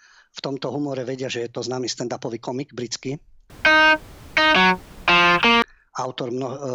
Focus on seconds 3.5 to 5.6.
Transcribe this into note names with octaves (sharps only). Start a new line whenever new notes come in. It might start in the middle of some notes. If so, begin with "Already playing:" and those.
D#4
D#4
F#3
F3
A#3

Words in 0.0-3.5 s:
v tomto humore, vedia, že je to známy stand-upový komik britský,